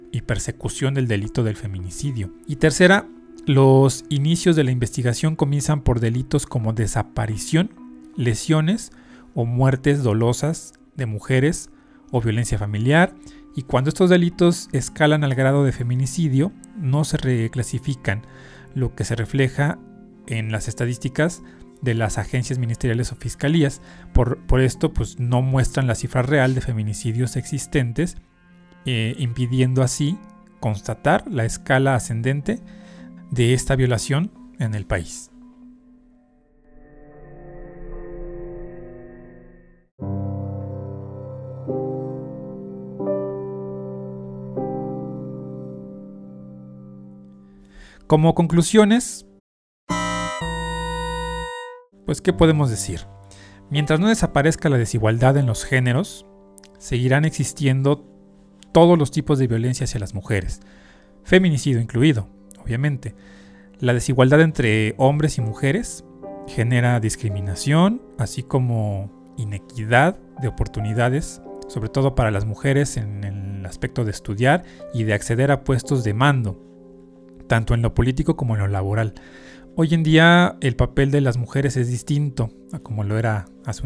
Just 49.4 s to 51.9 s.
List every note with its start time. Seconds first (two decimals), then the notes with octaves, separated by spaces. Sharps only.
49.90 A1 F3 C4 D4 D#5 B5
50.41 A#1 E3 B4 A#5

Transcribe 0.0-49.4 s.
y, persecución del delito del feminicidio. Y tercera, los inicios de la investigación comienzan por delitos como desaparición, lesiones o muertes dolosas de mujeres o violencia familiar, y cuando estos delitos escalan al grado de feminicidio, no se reclasifican, lo que se refleja en las estadísticas de las agencias ministeriales o fiscalías. Por, esto, pues no muestran la cifra real de feminicidios existentes, eh, impidiendo así constatar la escala ascendente de esta violación en el país. Como conclusiones,